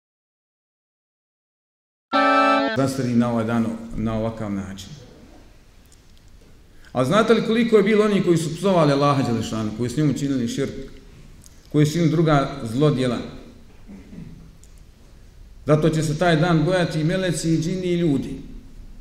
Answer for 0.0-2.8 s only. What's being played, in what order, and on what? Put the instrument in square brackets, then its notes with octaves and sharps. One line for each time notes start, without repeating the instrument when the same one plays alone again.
[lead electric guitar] A3 [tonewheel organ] C#4 [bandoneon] D5 G5 [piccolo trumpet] E6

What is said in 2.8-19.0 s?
rasrdi na ovaj dan na ovakav način? A znate li koliko je bilo oni koji su psovali Allaha Đelešanu, koji su njemu činili širk, koji su im druga zlodjela? Zato će se taj dan bojati i meleci, i džini, i ljudi.